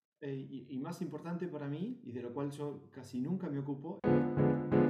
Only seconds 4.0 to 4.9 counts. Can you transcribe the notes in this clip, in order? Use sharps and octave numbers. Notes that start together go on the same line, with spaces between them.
D3 F3 G#3 B3
D3 F3 G#3 B3
D3 F3 G#3 B3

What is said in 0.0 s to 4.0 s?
eh, y, más importante para mí, y de lo cual yo casi nunca me ocupo,